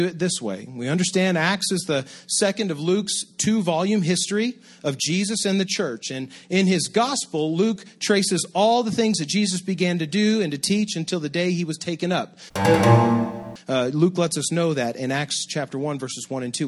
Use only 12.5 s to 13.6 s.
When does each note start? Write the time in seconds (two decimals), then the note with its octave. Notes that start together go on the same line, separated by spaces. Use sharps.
12.56 G2
12.65 E3
12.74 G2
12.83 A#2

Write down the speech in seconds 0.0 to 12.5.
it this way. We understand Acts is the second of Luke's two volume history of Jesus and the church. And in his gospel, Luke traces all the things that Jesus began to do and to teach until the day he was taken up.